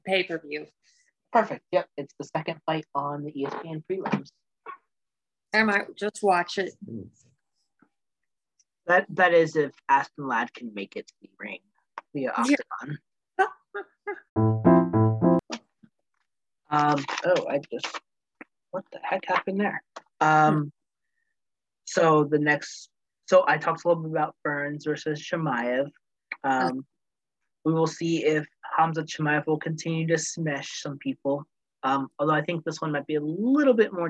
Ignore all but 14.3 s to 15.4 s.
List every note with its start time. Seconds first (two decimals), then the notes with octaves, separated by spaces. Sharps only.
14.36 A2
14.64 F3 C4 E4
14.93 A2
15.21 F3 C4 E4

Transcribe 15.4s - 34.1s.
Um, oh, I just what the heck happened there? Um, so the next, so I talked a little bit about Burns versus Chimaev. Um, we will see if Hamza Chimaev will continue to smash some people. Um, although I think this one might be a little bit more